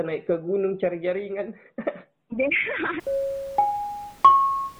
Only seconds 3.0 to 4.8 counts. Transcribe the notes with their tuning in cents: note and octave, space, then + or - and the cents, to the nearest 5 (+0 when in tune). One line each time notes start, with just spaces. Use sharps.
C#5 -20
G#5 -15
C#6 -25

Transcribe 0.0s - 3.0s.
naik ke gunung cari jaringan. Deh,